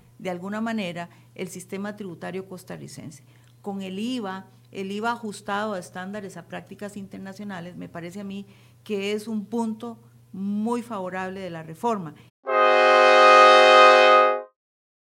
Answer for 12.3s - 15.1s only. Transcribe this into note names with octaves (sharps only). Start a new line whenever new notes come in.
C4 F#4 G#4 C5 D#5 D#6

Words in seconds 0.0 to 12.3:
de alguna manera el sistema tributario costarricense. Con el IVA, el IVA ajustado a estándares, a prácticas internacionales, me parece a mí que es un punto muy favorable de la reforma.